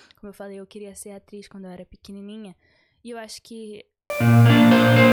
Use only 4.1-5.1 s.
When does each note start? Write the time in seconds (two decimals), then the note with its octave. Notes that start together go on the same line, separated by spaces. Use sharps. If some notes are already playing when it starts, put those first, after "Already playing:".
Already playing: D5
4.20 A#2
4.46 A#3 D4
4.71 A#2 C5
4.96 A#3 C5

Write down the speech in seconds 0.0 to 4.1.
Como eu falei, eu queria ser atriz quando eu era pequenininha, e eu acho que